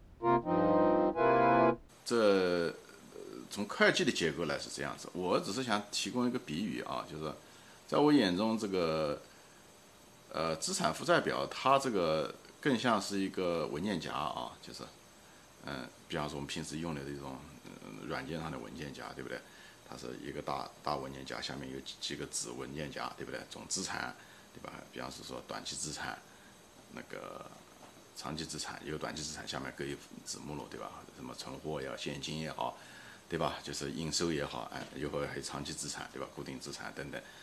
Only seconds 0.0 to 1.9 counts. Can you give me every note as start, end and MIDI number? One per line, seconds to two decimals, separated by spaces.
0.23 0.36 48
0.23 0.36 58
0.23 0.36 65
0.23 0.36 70
0.44 1.09 43
0.44 1.09 53
0.44 1.09 60
0.44 1.09 63
1.16 1.69 48
1.16 1.69 58
1.16 1.69 64
1.16 1.69 65
1.16 1.69 71
1.16 1.69 80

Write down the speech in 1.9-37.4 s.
这呃从会计的结构来是这样子。我只是想提供一个比喻啊，就是在我眼中，这个呃资产负债表，它这个。更像是一个文件夹啊，就是，嗯，比方说我们平时用的这种嗯软件上的文件夹，对不对？它是一个大大文件夹，下面有几几个子文件夹，对不对？总资产，对吧？比方是说短期资产，那个长期资产，有短期资产下面各一子目录，对吧？什么存货也好，现金也好，对吧？就是应收也好，哎，以后还有长期资产，对吧？固定资产等等，